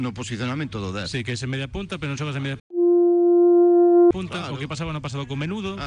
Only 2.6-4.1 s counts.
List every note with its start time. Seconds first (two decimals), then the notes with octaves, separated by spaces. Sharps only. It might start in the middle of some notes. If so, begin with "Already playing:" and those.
2.73 F4